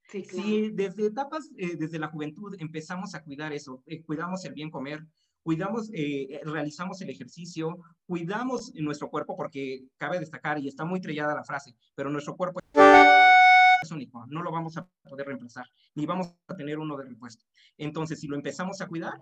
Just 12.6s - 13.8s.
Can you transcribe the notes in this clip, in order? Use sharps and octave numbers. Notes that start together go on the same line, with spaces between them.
D4 G4 A4
F#5